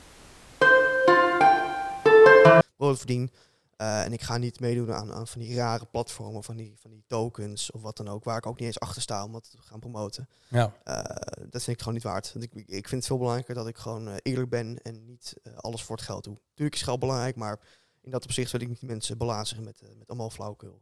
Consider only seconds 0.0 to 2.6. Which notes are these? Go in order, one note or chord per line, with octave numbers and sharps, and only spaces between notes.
C5
F4
G5
A4
C5
E3